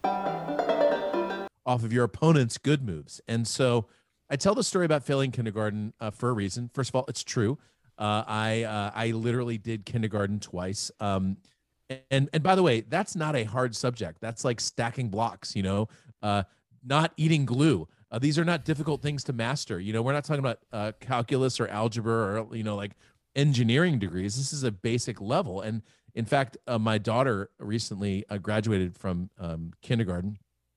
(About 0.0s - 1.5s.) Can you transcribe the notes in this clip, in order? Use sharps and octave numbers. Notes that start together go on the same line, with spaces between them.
G3 G5
E3 F5
D4
F5
A#3 E5
D5
A#3 G4
G3 F4
G4